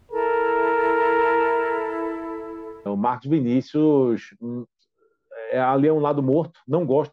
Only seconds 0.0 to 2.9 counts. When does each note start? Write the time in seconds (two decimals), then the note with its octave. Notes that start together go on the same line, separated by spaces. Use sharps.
0.12 E4 A4 A#4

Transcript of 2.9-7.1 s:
o Marcos Vinícius hum, é, ali é um lado morto, não gosto